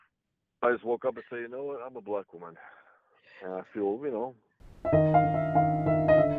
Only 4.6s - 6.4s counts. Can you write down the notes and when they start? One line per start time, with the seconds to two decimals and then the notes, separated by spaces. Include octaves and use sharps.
4.85 E5
4.93 D#3 D#5
5.14 F5
5.24 D#3
5.34 E5
5.55 D#3 F5
5.86 D#3 E5
6.08 D#5
6.18 D3 E5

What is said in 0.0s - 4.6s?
I just woke up and say, you know what? I'm a black woman, and I feel you know